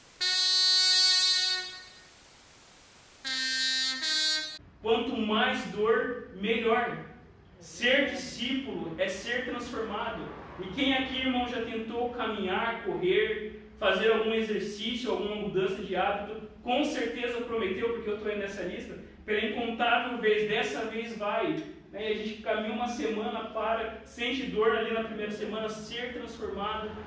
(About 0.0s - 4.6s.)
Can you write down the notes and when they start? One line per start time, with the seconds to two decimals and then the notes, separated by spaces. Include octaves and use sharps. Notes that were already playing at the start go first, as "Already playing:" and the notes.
0.22 F#4
3.25 C4
4.02 D#4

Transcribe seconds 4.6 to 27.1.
quanto mais dor, melhor. Ser discípulo é ser transformado. E quem aqui, irmão, já tentou caminhar, correr, fazer algum exercício, alguma mudança de hábito, com certeza prometeu, porque eu estou aí nessa lista, pela incontável vez, dessa vez vai. Né? E a gente caminha uma semana, para, sente dor ali na primeira semana, ser transformado